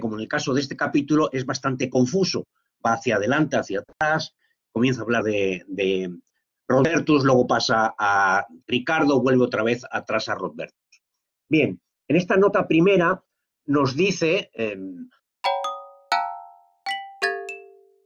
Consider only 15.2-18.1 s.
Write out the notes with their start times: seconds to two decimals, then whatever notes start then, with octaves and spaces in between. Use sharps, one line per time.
15.44 C#5 F#5 G5 A#5 B5
15.64 D#6
16.12 F5 G5 A5 A#5 E6 F#6
16.86 G5 B6 F#7
17.22 G4 A4 F5 G#6 A6
17.49 E7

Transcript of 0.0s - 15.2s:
como en el caso de este capítulo, es bastante confuso. Va hacia adelante, hacia atrás, comienza a hablar de, Robertus, luego pasa a Ricardo, vuelve otra vez atrás a Robertus. Bien, en esta nota primera nos dice em,